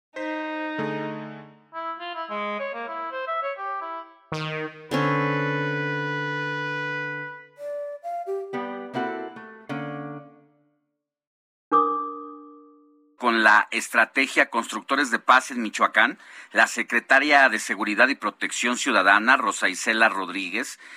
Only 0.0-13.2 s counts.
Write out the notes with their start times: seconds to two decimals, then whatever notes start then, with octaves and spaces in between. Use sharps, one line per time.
0.16 D#4 C5 B6
0.78 D3 A3 G#4
1.74 E4
2.00 F4
2.15 E4
2.30 G#3
2.60 C#5
2.74 A#3
2.88 E4
3.12 C5
3.27 E5
3.43 C#5
3.58 G4
3.81 E4
4.32 D#3
4.91 D3 C4 C#4 B4
7.58 D5
8.03 F5
8.27 G4
8.53 G3 B3 G4
8.94 A#3 C4 E4 F#4 A4
9.36 A3
9.69 D3 A#3 C#4
11.72 D4 A#4 D6 D#6